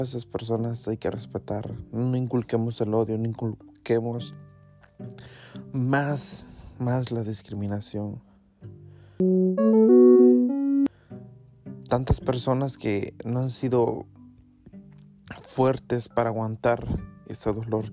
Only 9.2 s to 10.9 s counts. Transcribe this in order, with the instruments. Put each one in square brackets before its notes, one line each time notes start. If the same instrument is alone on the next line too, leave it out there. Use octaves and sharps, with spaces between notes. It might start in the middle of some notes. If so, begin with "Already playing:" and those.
Already playing: [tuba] F#3
[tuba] A3 [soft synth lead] C#5
[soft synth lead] A4
[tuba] B3 [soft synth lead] F#4
[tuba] B3
[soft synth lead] C#4